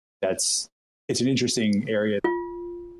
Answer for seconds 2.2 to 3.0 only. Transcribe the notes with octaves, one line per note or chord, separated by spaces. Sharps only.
F4